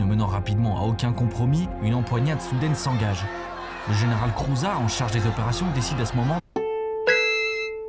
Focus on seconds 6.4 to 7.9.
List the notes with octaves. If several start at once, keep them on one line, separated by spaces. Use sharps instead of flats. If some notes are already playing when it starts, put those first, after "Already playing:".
A4
B4 E6 G#6 B6 C7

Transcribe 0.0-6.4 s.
menant rapidement à aucun compromis, une empoignade soudaine s'engage. Le général Crouza, en charge des opérations, décide à ce moment